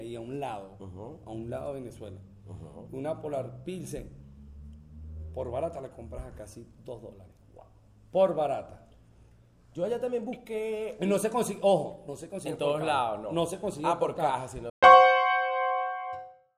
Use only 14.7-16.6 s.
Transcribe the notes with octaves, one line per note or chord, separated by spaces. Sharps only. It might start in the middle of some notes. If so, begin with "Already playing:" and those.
C5 F#5 C#6